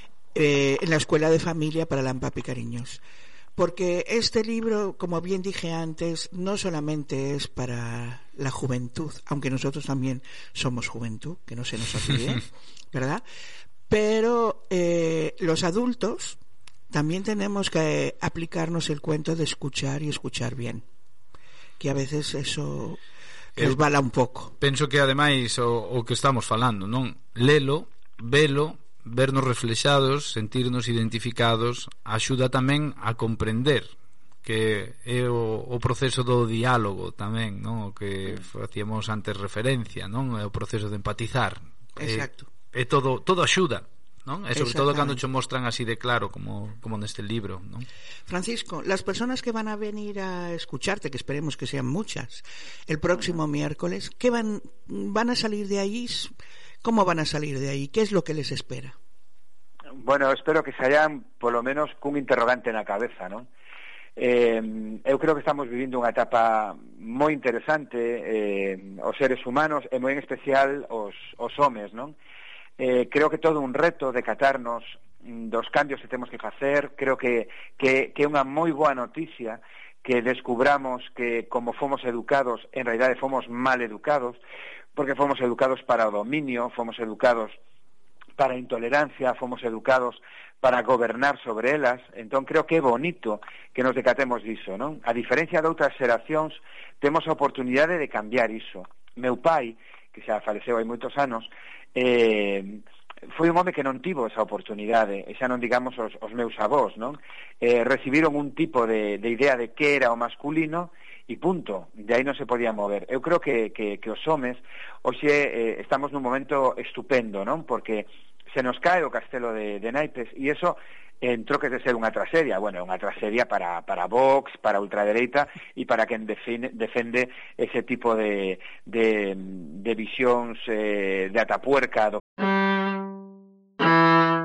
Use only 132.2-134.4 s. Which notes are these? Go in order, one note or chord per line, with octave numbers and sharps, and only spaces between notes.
G3
E3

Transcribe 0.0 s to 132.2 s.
eh, en la Escuela de Familia para la AMPA Picariños. Porque este libro, como bien dije antes, no solamente es para la juventud, aunque nosotros también somos juventud, que no se nos olvide, ¿verdad? Pero eh, los adultos, También tenemos que aplicarnos el cuento de escuchar y escuchar bien, que a veces eso resbala un pouco. Penso que ademais o, o que estamos falando, non? Lelo, velo, vernos reflexados, sentirnos identificados, axuda tamén a comprender que é o, o proceso do diálogo tamén, non? O que mm. facíamos antes referencia, non? É o proceso de empatizar. Exacto. É, é todo todo axuda. Non? E sobre todo cando cho mostran así de claro como, como neste libro, non? Francisco, las personas que van a venir a escucharte, que esperemos que sean muchas, el próximo miércoles, ¿qué van, van a salir de ahí? ¿Cómo van a salir de ahí? ¿Qué es lo que les espera? Bueno, espero que se hayan, por lo menos, cun interrogante na cabeza, non? Eh, eu creo que estamos vivindo unha etapa moi interesante eh, os seres humanos e moi en especial os, os homes, non? eh, creo que todo un reto de catarnos mm, dos cambios que temos que facer creo que, que, que é unha moi boa noticia que descubramos que como fomos educados, en realidade fomos mal educados, porque fomos educados para o dominio, fomos educados para a intolerancia, fomos educados para gobernar sobre elas, entón creo que é bonito que nos decatemos diso, non? A diferencia de outras xeracións, temos a oportunidade de cambiar iso. Meu pai que xa faleceu hai moitos anos, eh, foi un home que non tivo esa oportunidade, e xa non digamos os, os meus avós, non? Eh, recibiron un tipo de, de idea de que era o masculino e punto, de aí non se podía mover. Eu creo que, que, que os homes, hoxe eh, estamos nun momento estupendo, non? Porque se nos cae o castelo de, de naipes e eso en troques de ser unha tragedia, bueno, é unha tragedia para, para Vox, para ultradereita e para quen define, defende ese tipo de, de, de visións eh, de atapuerca do